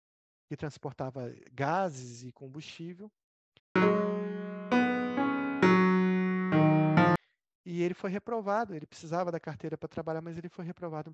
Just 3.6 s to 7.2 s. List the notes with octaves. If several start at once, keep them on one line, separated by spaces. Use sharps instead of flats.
F#3
G#3
B3
C#4
F#3
D#3
F3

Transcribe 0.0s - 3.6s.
que transportava gases e combustível,